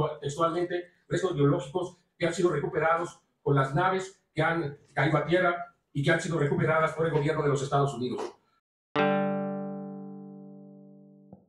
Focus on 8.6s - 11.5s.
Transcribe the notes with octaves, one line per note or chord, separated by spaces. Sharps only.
D3 G3